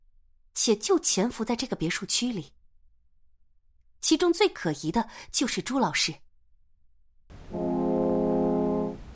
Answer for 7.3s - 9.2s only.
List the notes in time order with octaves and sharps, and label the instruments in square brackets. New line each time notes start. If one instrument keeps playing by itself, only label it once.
[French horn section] F3 G#3 C4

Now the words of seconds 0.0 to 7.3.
且就潜伏在这个别墅区里。其中最可疑的就是朱老师。